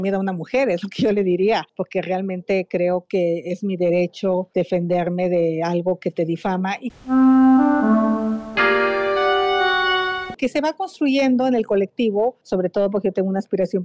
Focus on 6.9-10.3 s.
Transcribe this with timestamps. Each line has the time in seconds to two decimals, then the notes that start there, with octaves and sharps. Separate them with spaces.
7.07 C4
7.58 D4
7.82 A3
8.57 A#3 F4 G4 G#4 D5
9.17 F#5
9.60 F#4